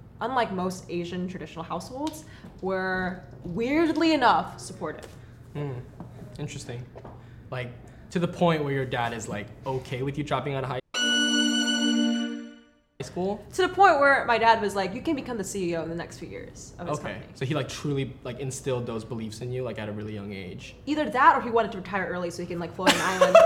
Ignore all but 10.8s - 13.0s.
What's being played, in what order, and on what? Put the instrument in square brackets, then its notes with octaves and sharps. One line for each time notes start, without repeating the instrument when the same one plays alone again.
[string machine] A#3 D4 [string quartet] F#6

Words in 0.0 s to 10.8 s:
unlike most Asian traditional households, were weirdly enough supportive. Hmm. Interesting. Like to the point where your dad is like okay with you dropping out of high